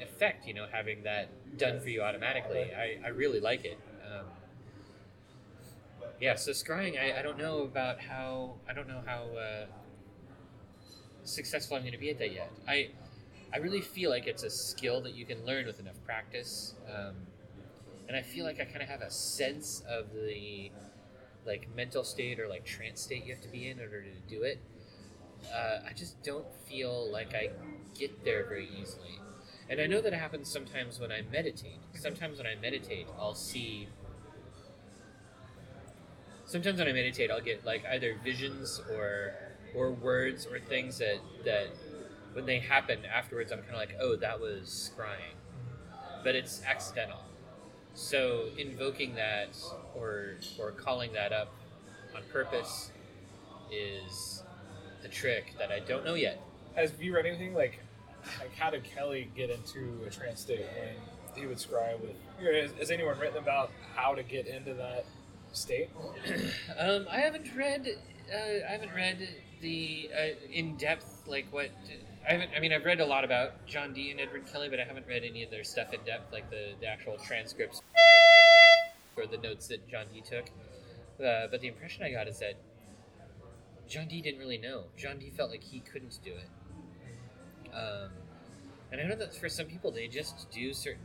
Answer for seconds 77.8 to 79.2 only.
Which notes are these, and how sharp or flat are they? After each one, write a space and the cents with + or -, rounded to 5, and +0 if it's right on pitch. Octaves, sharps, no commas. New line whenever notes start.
E5 +35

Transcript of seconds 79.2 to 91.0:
or the notes that John Dee took. Uh, but the impression I got is that John Dee didn't really know. John Dee felt like he couldn't do it. Um, and I know that for some people, they just do certain